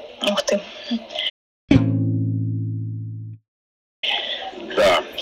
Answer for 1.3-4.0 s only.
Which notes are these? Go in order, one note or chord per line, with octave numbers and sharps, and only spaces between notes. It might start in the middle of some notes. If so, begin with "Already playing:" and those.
A2 E3 C4 C#4